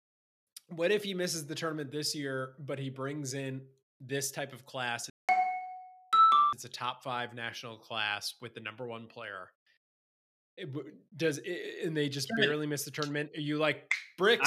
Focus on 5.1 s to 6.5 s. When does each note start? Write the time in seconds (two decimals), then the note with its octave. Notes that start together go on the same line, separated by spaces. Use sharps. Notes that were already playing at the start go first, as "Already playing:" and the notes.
5.29 F#5
6.13 E6
6.32 D6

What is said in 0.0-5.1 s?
What if he misses the tournament this year, but he brings in this type of class?